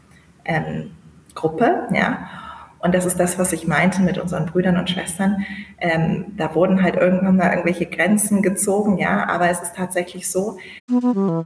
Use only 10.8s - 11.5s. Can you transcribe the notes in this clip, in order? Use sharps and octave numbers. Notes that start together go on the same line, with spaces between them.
B3
B3
G3
E3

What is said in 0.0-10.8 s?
ähm, Gruppe. Ja? Und das ist das, was ich meinte mit unseren Brüdern und Schwestern. Ähm, da wurden halt irgendwann mal irgendwelche Grenzen gezogen, ja, aber es ist tatsächlich so,